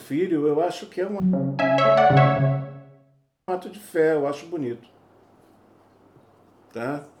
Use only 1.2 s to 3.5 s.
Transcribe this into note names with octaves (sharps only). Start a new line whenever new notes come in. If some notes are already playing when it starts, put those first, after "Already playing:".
Already playing: F#3
C#3
C#3 E5 G#5
C#5 E5
A3
D5 F#5
C#3
C#5 E5
C#3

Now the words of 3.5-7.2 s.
ato de fé, eu acho bonito. Tá?